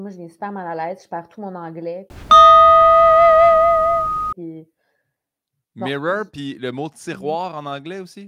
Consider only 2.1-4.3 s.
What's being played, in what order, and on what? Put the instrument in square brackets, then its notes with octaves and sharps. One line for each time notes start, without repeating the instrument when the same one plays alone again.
[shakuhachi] E5 [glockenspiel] D#6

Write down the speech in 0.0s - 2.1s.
Moi, je viens super mal à l'aise. Je perds tout mon anglais.